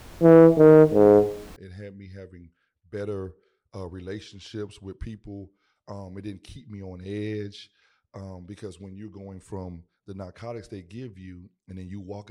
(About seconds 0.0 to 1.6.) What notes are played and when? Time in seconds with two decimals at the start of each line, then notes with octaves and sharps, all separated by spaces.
0.23 E3
0.58 D#3
0.94 G#2